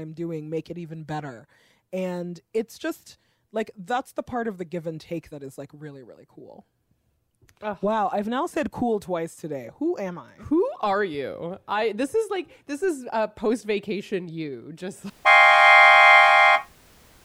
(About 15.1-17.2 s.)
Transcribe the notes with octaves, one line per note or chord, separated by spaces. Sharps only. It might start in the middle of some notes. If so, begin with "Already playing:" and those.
D#5 F5 G5 G#5 C6 C#6